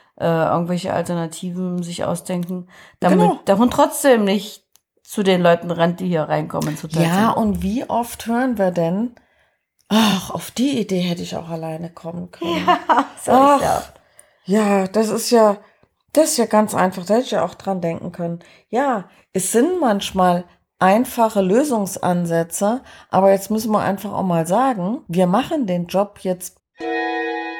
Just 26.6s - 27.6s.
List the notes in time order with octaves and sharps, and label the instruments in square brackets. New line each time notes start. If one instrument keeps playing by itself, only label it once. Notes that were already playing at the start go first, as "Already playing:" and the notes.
[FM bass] E4 [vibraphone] A#4 [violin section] B4 G#5 A#6 [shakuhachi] F#5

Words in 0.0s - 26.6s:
äh, irgendwelche Alternativen sich ausdenken, damit Genau. der Hund trotzdem nicht zu den Leuten rennt, die hier reinkommen zu Ja, und wie oft hören wir denn, ach, auf die Idee hätte ich auch alleine kommen können. so Ach. ja. Ja, das ist ja, das ist ja ganz einfach. Da hätte ich ja auch dran denken können. Ja, es sind manchmal einfache Lösungsansätze, aber jetzt müssen wir einfach auch mal sagen, wir machen den Job jetzt